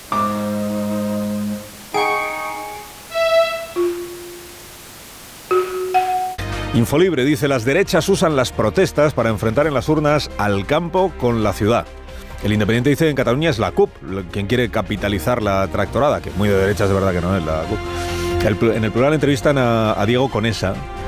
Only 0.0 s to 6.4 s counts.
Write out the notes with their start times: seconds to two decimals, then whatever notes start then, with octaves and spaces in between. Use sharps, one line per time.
0.12 G#2 D#4 C5 D6
1.94 D#4 G#4 F#5 G5 C#6 D7
3.09 E5
3.76 F4
5.51 F#4
5.94 F#5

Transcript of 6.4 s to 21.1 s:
Infolibre dice, las derechas usan las protestas para enfrentar en las urnas al campo con la ciudad. El Independiente dice en Cataluña es la CUP quien quiere capitalizar la tractorada, que muy de derechas de verdad que no es la CUP. en el plural entrevistan a, Diego Conesa,